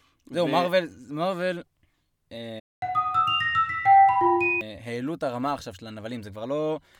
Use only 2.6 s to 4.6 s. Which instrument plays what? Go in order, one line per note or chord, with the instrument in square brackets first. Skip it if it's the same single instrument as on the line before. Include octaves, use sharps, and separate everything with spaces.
[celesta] F#5
D#6
E6
F7
A#6
E6
B6
G5
B5
F4
D#7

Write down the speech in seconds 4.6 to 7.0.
העלו את הרמה עכשיו של הנבלים, זה כבר לא,